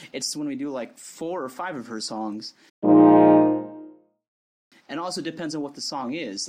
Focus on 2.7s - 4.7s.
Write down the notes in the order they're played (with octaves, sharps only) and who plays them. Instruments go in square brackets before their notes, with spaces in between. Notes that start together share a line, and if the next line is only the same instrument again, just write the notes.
[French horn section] A#2 F3 G#3 D#4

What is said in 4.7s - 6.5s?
and also depends on what the song is.